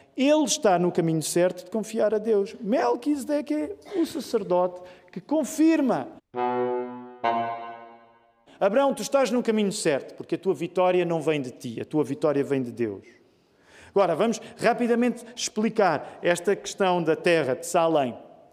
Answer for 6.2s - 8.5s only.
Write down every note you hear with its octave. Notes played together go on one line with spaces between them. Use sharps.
B2
A#2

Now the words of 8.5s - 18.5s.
Abraão, tu estás no caminho certo, porque a tua vitória não vem de ti, a tua vitória vem de Deus. Agora, vamos rapidamente explicar esta questão da terra de Salém.